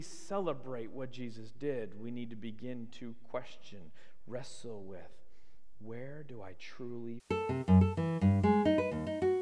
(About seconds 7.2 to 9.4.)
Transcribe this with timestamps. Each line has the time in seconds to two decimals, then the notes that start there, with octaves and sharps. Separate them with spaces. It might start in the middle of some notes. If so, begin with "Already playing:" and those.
7.30 A4
7.49 C3
7.68 F#2
7.81 A4
7.97 E3
8.21 G2
8.43 G#3
8.65 D#4
8.78 B4
8.91 D#2
9.07 D#4
9.22 F#4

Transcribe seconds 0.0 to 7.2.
celebrate what Jesus did, we need to begin to question, wrestle with, where do I truly